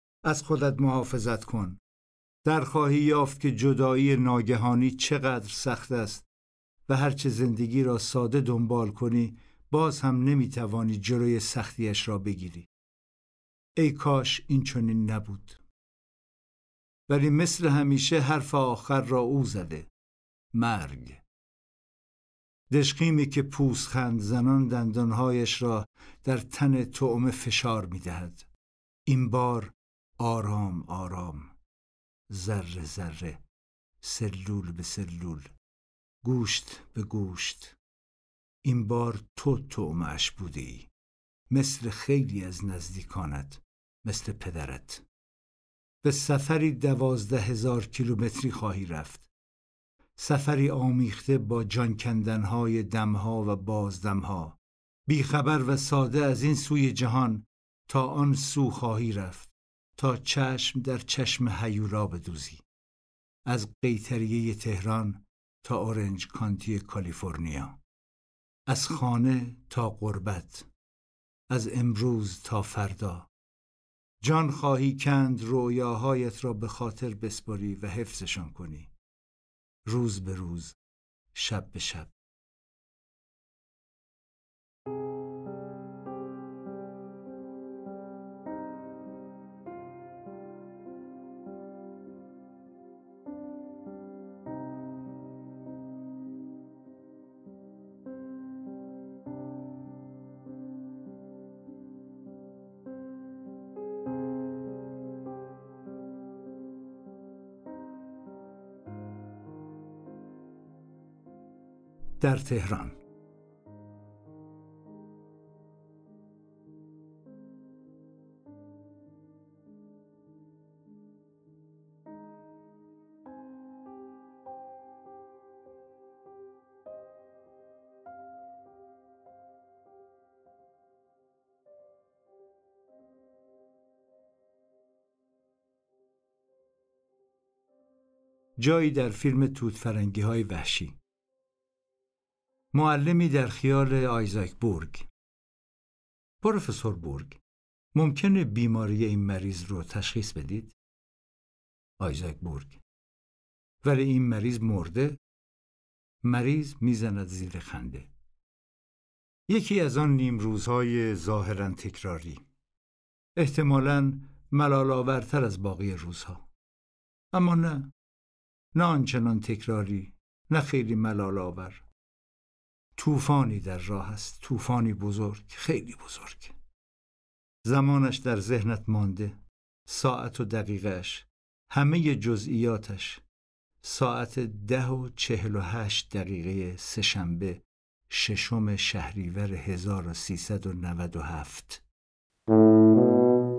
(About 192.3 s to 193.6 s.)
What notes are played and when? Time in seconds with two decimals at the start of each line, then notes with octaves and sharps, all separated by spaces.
192.48 A2
192.96 B2